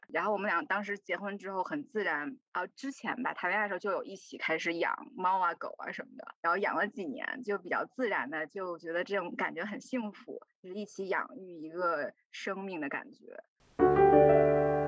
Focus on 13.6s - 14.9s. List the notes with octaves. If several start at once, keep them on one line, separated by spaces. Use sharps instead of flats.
D2 F#4
G4
D3 D5
E5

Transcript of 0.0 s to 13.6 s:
然后我们俩当时结婚之后很自然啊，之前吧谈恋爱的时候就有一起开始养猫啊狗啊什么的，然后养了几年，就比较自然的就觉得这种感觉很幸福，就是一起养育一个生命的感觉。